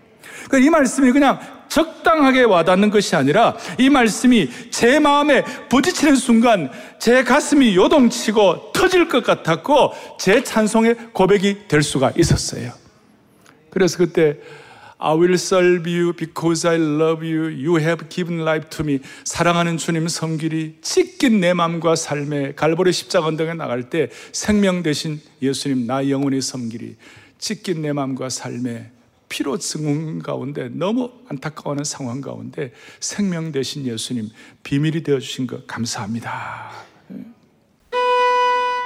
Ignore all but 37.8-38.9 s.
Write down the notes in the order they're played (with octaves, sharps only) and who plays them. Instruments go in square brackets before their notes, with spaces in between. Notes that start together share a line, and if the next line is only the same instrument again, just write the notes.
[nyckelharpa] B4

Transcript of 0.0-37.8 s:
그러니까 이 말씀이 그냥 적당하게 와닿는 것이 아니라 이 말씀이 제 마음에 부딪히는 순간 제 가슴이 요동치고 터질 것 같았고 제 찬송의 고백이 될 수가 있었어요. 그래서 그때 I will serve you because I love you. You have given life to me. 사랑하는 주님 섬기리. 찢긴 내 마음과 삶에 갈보리 십자가 언덕에 나갈 때 생명 대신 예수님 나 영원히 섬기리. 찢긴 내 마음과 삶에 피로 증후 가운데 너무 안타까워하는 상황 가운데 생명 대신 예수님 비밀이 되어 주신 것 감사합니다.